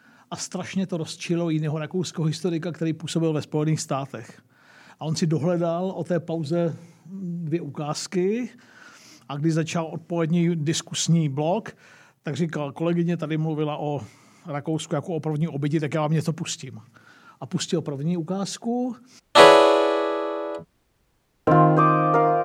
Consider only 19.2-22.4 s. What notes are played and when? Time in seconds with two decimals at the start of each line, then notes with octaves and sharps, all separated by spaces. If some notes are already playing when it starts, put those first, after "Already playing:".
19.35 D4 E4 F#4 G#4 B4 C#5
21.47 D#3 C4 F4
21.77 C5 D#5 D6
22.14 A#4 F5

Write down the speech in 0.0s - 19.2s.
a strašně to rozčilo jiného rakouského historika, který působil ve Spojených státech. A on si dohledal o té pauze dvě ukázky a když začal odpolední diskusní blok, tak říkal, kolegyně tady mluvila o Rakousku jako o první oběti, tak já vám něco pustím a pustil první ukázku